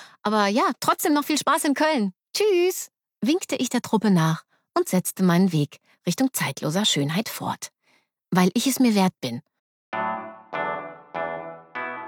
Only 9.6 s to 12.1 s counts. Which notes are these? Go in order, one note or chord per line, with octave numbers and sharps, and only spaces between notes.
A2 F#3 D4
E2 D3 F#3 D4
E2 E3 D4
B2 B3 E4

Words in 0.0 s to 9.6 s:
Aber ja, trotzdem noch viel Spaß in Köln. Tschüss, winkte ich der Truppe nach und setzte meinen Weg Richtung zeitloser Schönheit fort. Weil ich es mir wert bin